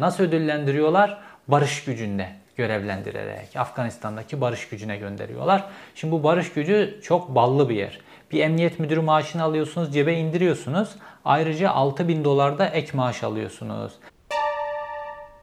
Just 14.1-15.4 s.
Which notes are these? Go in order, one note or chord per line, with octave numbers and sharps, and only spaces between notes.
D5 A5 A#5